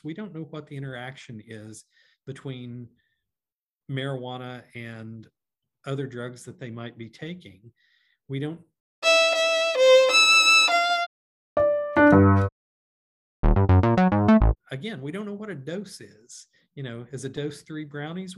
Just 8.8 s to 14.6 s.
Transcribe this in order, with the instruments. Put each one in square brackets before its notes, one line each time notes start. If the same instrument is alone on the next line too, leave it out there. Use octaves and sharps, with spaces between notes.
[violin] E5
E5
C5
E6
F5
[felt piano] D5
D4
G2
[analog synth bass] D#1
G2
F#2
A#2
F#3
G#2
A3
A1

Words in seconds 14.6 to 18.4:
again, we don't know what a dose is. You know, is a dose three brownies?